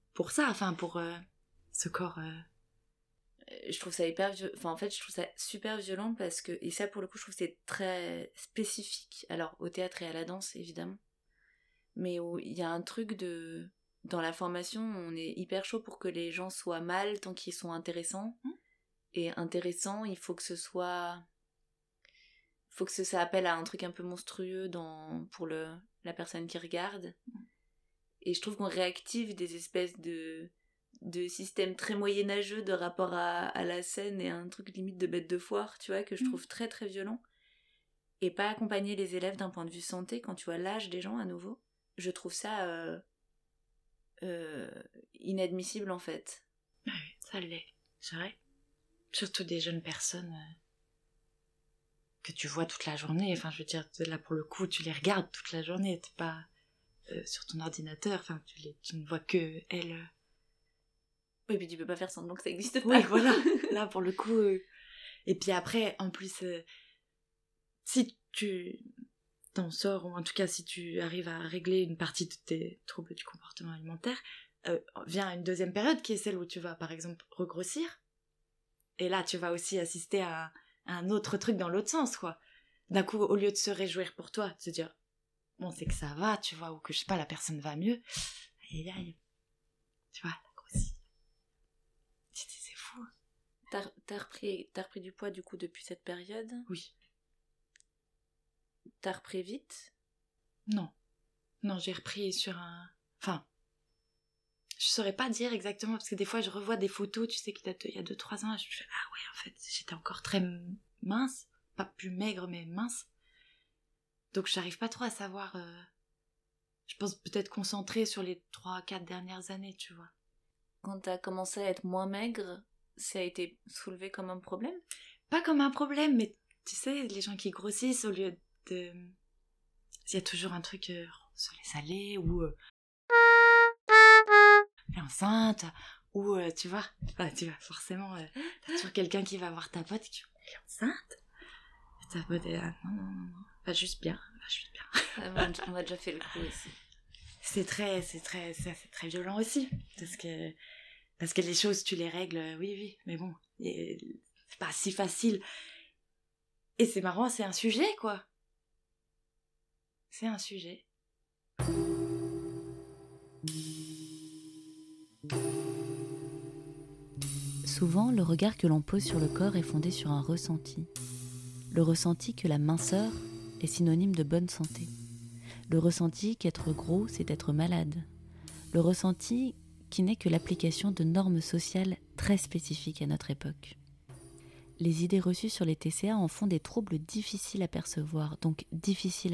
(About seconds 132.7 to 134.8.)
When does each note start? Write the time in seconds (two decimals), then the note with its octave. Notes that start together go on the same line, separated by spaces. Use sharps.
133.12 A#4
133.91 A4
134.30 G#4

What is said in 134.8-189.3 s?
t'es enceinte ou euh, tu vois, ah, tu vois forcément euh, t'as toujours quelqu'un qui va voir ta pote qui dit pote est là, non non non non, va juste bien, va juste bien. Ah, On a déjà fait le coup aussi. c'est très c'est très ça c'est très violent aussi parce que parce que les choses tu les règles euh, oui oui mais bon et c'est pas si facile et c'est marrant c'est un sujet quoi c'est un sujet Souvent, le regard que l'on pose sur le corps est fondé sur un ressenti. Le ressenti que la minceur est synonyme de bonne santé. Le ressenti qu'être gros, c'est être malade. Le ressenti qui n'est que l'application de normes sociales très spécifiques à notre époque. Les idées reçues sur les TCA en font des troubles difficiles à percevoir, donc difficiles